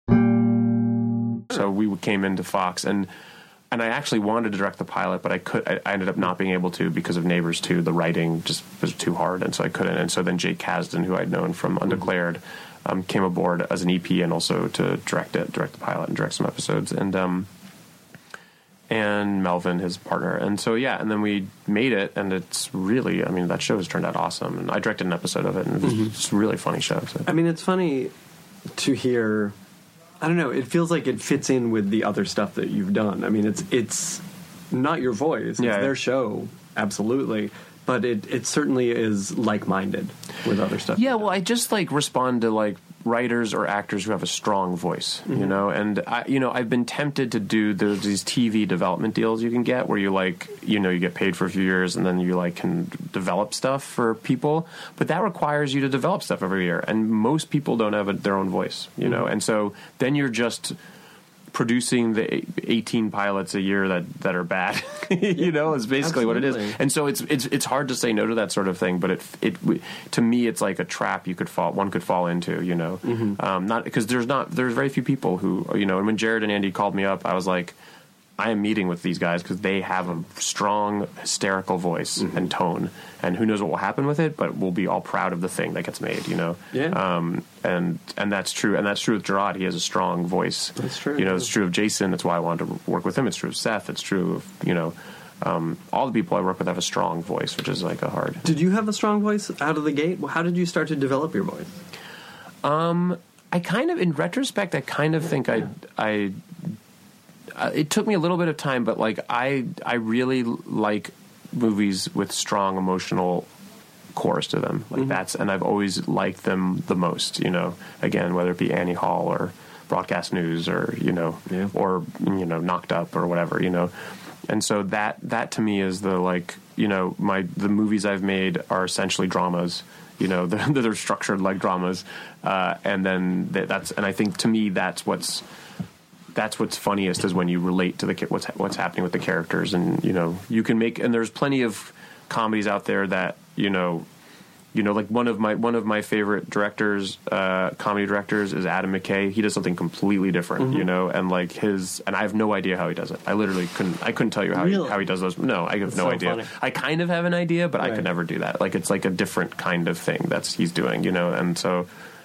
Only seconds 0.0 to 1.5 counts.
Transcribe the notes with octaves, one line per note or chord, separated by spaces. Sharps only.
A#2 G3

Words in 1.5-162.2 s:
So we came into Fox and. And I actually wanted to direct the pilot, but I could. I, I ended up not being able to because of Neighbors Two. The writing just was too hard, and so I couldn't. And so then Jake Kasdan, who I'd known from Undeclared, um, came aboard as an EP and also to direct it, direct the pilot, and direct some episodes. And um, and Melvin, his partner. And so, yeah, and then we made it, and it's really, I mean, that show has turned out awesome. And I directed an episode of it, and it was mm-hmm. it's a really funny show. So. I mean, it's funny to hear. I don't know. It feels like it fits in with the other stuff that you've done. I mean, it's it's not your voice. It's Yeah. their show, absolutely. But it it certainly is like minded with other stuff. Yeah, well. I just like respond to like writers or actors who have a strong voice, you mm-hmm. know. And I, you know, I've been tempted to do there's these TV development deals you can get where you like, you know, you get paid for a few years and then you like can develop stuff for people, but that requires you to develop stuff every year, and most people don't have a, their own voice, you mm-hmm. know. And so then you're just producing the 18 pilots a year that, that are bad. You know is basically what it is. And so it's it's it's hard to say no to that sort of thing but it it to me it's like a trap you could fall one could fall into you know? Um, not because there's not there's very few people who you know and when Jared and Andy called me up I was like I am meeting with these guys because they have a strong hysterical voice and tone. And who knows what will happen with it but we'll be all proud of the thing that gets made you know? Yeah. um, and and that's true. And that's true with Jerrod. He has a strong voice. That's true, you know it's true of Jason. That's why I wanted to work with him. It's true of Seth. It's true of you know um, all the people I work with have a strong voice which is like a hard Did you have a strong voice out of the gate? Well, How did you start to develop your voice? Um, I kind of, in retrospect, I kind of think I, I, it took me a little bit of time, but like I, I really like movies with strong emotional cores to them. Like that's, and I've always liked them the most. You know, again, whether it be Annie Hall or Broadcast News or you know, Yeah. or you know, Knocked Up or whatever. You know, and so that that to me is the like you know my the movies I've made are essentially dramas. You know, they're, they're structured like dramas, uh, and then that's and I think to me that's what's that's what's funniest is when you relate to the what's what's happening with the characters, and you know you can make and there's plenty of comedies out there that you know you know, like one of my one of my favorite directors, uh, comedy directors, is Adam McKay. He does something completely different, Mm-hmm. you know, and like his, and I have no idea how he does it. I literally couldn't, I couldn't tell you how Really? he, how he does those. No, I have That's no so idea. funny. I kind of have an idea, but I could never do that. Like it's like a different kind of thing that's he's doing, you know, and so.